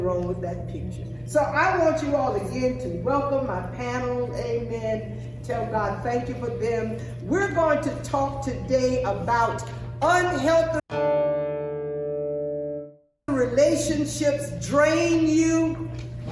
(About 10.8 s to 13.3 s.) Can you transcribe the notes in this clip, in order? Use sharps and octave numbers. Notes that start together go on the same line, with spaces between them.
D#2 D3 D4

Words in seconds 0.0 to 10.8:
wrong with that picture. So I want you all again to welcome my panel. Amen. Tell God thank you for them. We're going to talk today about unhealthy